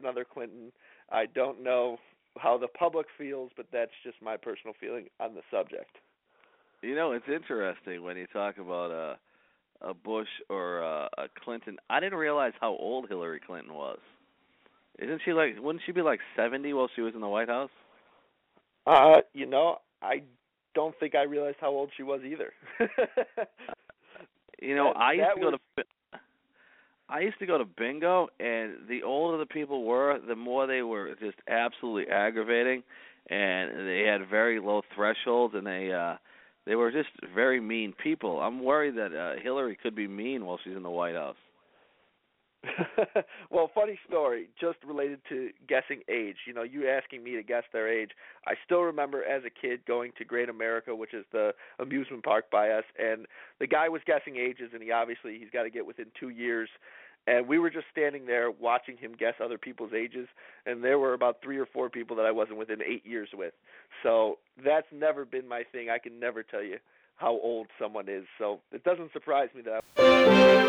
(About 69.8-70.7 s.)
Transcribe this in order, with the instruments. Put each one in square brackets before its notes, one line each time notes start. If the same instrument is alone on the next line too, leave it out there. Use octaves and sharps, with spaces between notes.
[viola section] C4 F4 D5 [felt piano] C5
[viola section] G3 C4 G4 C5 [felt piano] A4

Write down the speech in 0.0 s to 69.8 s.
another Clinton. I don't know how the public feels, but that's just my personal feeling on the subject. You know, it's interesting when you talk about a a Bush or a, a Clinton. I didn't realize how old Hillary Clinton was. Isn't she like? Wouldn't she be like seventy while she was in the White House? Uh, you know, I don't think I realized how old she was either. you know, that, I used to was... go to I used to go to bingo, and the older the people were, the more they were just absolutely aggravating, and they had very low thresholds, and they uh they were just very mean people. I'm worried that uh, Hillary could be mean while she's in the White House. well, funny story, just related to guessing age. You know, you asking me to guess their age. I still remember as a kid going to Great America, which is the amusement park by us, and the guy was guessing ages, and he obviously he's got to get within two years. And we were just standing there watching him guess other people's ages, and there were about three or four people that I wasn't within eight years with. So that's never been my thing. I can never tell you how old someone is. So it doesn't surprise me that I